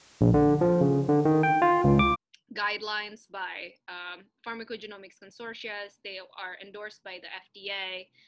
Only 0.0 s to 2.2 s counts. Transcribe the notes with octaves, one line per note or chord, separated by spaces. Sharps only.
A#1
D3
F3
C#3
D3
D#3
G5
F4
C#2
D6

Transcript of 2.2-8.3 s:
guidelines by um, pharmacogenomics consortia, they are endorsed by the FDA,